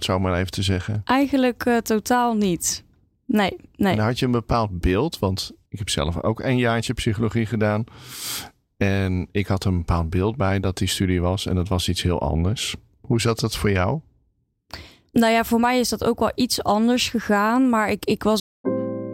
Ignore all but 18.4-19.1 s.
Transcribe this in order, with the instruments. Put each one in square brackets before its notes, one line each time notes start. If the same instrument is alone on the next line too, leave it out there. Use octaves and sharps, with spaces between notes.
[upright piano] A2 G3 C4 C5